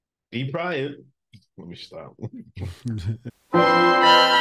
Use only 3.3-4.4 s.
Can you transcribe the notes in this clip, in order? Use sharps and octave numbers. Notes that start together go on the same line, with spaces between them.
F3 C4 D4 B4 C6
B4 D#5 A5 B5 F6 G6 A6